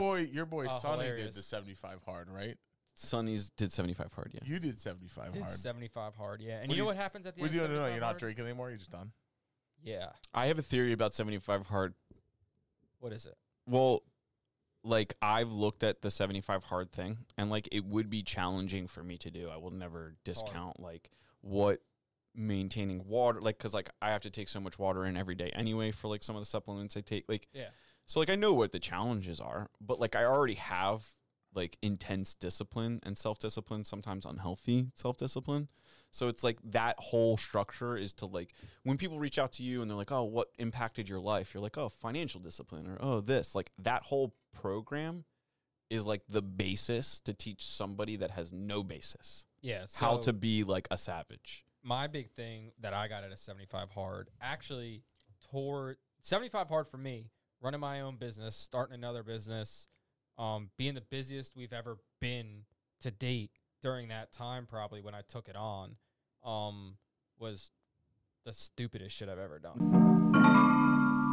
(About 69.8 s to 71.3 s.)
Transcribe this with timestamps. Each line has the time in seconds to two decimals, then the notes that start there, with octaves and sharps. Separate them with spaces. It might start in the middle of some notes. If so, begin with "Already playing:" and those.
Already playing: D3 F3 A3 D4
69.92 D3 F3 A3 D4
70.34 D3 G#3 B3 D4 C#6 F6
70.44 A5 C#6
70.54 B5 D6